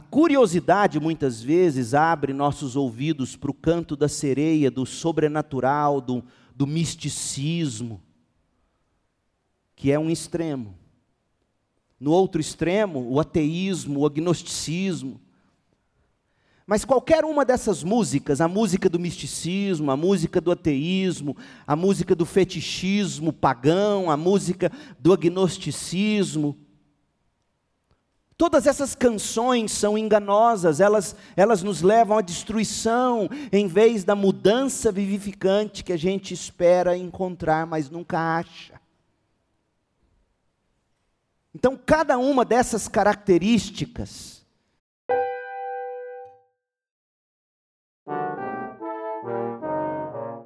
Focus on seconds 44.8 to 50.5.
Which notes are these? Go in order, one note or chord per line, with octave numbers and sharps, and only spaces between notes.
B4 G5
D3 D#3 F3 G3 F#4
B1 G#2 C3 A3 A#3 G4
E4 A4
A#2 G3
G#1 F#2 C#3 C#4 D#4
A#2 C#3